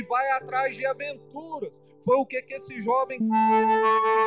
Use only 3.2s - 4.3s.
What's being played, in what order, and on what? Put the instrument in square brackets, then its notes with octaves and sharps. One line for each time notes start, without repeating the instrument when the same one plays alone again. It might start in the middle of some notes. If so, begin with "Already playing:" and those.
Already playing: [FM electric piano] A3
[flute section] A5
A4
A4
C#6
A4